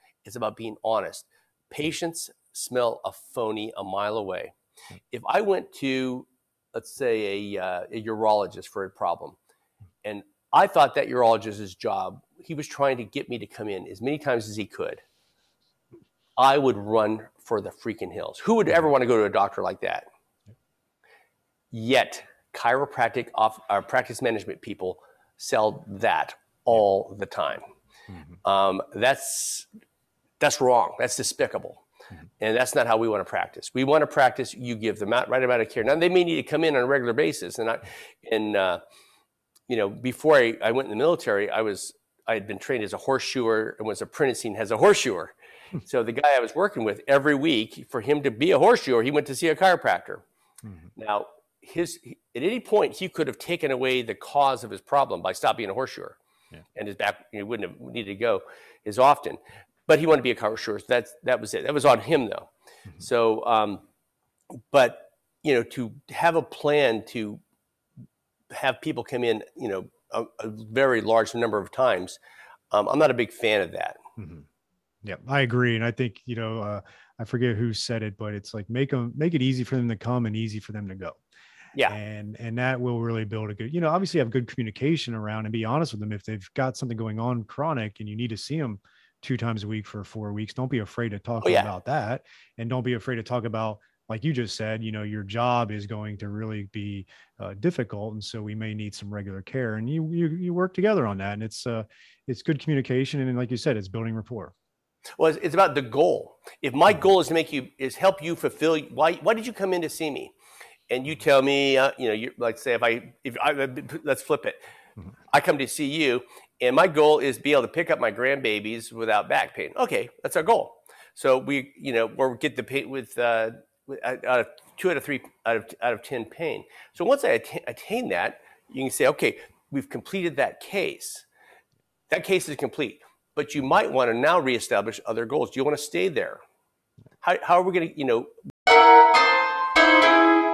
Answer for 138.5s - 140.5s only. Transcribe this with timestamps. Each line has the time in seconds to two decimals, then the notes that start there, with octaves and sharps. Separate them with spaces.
138.67 E4 A#4 E5 F#5
139.14 C5 A5 C6 D#6
139.76 D#4 E4 C5 E5
140.02 E4 G#4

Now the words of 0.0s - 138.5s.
It's about being honest. Patients smell a phony a mile away. If I went to let's say, a, uh, a urologist for a problem. And I thought that urologist's job, he was trying to get me to come in as many times as he could. I would run for the freaking hills. Who would ever want to go to a doctor like that? Yet, chiropractic off, uh, practice management people sell that all the time. Mm-hmm. Um, that's that's wrong. That's despicable. Mm-hmm. And that's not how we want to practice. We want to practice. You give them out right amount of care. Now they may need to come in on a regular basis. And I, and uh, you know, before I, I went in the military, I was I had been trained as a horseshoer and was apprenticing as a horseshoer. Hmm. so the guy I was working with every week, for him to be a horseshoer, he went to see a chiropractor. Mm-hmm. Now, his at any point he could have taken away the cause of his problem by stopping being a horseshoer, yeah. and his back he wouldn't have needed to go as often. But he wanted to be a horseshoer. So that's that was it. That was on him though. Mm-hmm. So, um, but you know, to have a plan to have people come in, you know, a, a very large number of times, um, I'm not a big fan of that. Mm-hmm. Yeah, I agree, and I think you know, uh, I forget who said it, but it's like make them make it easy for them to come and easy for them to go. Yeah, and and that will really build a good, you know, obviously have good communication around and be honest with them if they've got something going on chronic and you need to see them two times a week for four weeks. Don't be afraid to talk oh, yeah. about that, and don't be afraid to talk about like you just said, you know, your job is going to really be uh, difficult, and so we may need some regular care, and you you you work together on that, and it's uh it's good communication, and like you said, it's building rapport. Well, it's about the goal. If my goal is to make you is help you fulfill why why did you come in to see me, and you tell me uh, you know you like say if I if I let's flip it, mm-hmm. I come to see you, and my goal is be able to pick up my grandbabies without back pain. Okay, that's our goal. So we you know or get the pain with. Uh, out of two out of three out of out of ten pain. So once I attain, attain that, you can say, okay, we've completed that case. That case is complete, but you might want to now reestablish other goals. Do you want to stay there? How, how are we going to, you know,